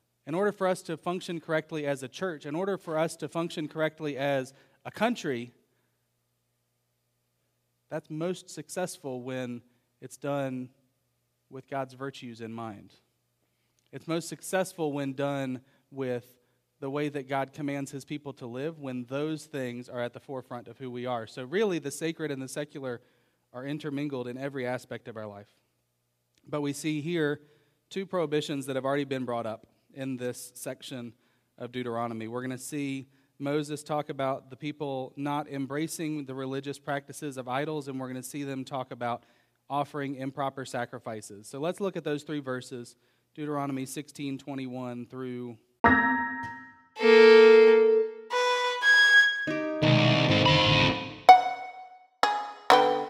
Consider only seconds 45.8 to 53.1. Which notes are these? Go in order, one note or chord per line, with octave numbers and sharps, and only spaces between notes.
A#5 E6 G6 G#6 A#6
A#3 A4
B4
G#6
D#4 G4
C2 B2 D#3 G#3
B1 G#2 C4 A4
F1 F2 D3 B5
A1 A2 D3
F#5
G#4
D3 B3 G4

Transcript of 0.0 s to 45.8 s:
in order for us to function correctly as a church, in order for us to function correctly as a country, that's most successful when it's done with God's virtues in mind. It's most successful when done with the way that God commands his people to live, when those things are at the forefront of who we are. So, really, the sacred and the secular are intermingled in every aspect of our life. But we see here two prohibitions that have already been brought up in this section of Deuteronomy. We're going to see Moses talk about the people not embracing the religious practices of idols, and we're going to see them talk about offering improper sacrifices. So let's look at those three verses Deuteronomy 16 21 through